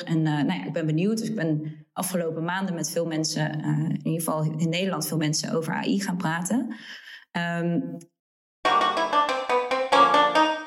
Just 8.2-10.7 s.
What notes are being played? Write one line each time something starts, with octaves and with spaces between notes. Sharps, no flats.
D3 G3 A#3 F#4
F#4
E4
D4
C4
B3
C4
D3 F3 A#3 C#4
D4
D#4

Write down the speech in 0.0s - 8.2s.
En uh, nou ja, ik ben benieuwd. Dus ik ben afgelopen maanden met veel mensen, uh, in ieder geval in Nederland, veel mensen over AI gaan praten. Um,